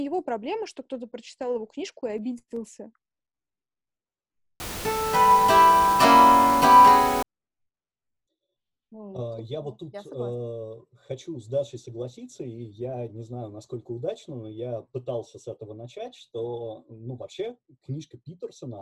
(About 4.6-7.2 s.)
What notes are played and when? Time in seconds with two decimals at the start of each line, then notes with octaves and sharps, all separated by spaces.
4.85 A4
5.13 G3 B4
5.48 E4 G4 E5
5.99 A#3 C#4 E4 F#4 D5 E5
6.62 B3 E4 G4
6.84 F#4 G#4 C#5